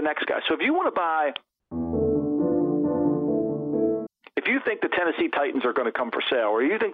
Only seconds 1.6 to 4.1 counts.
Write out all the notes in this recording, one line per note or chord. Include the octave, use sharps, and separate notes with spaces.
E2
D3 A3
D3
F3 B3 D4 F4
D3
F3 B3 D4 F4
D3
A3 E4
D3
A3 E4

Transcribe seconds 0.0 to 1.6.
next guy. So if you want to buy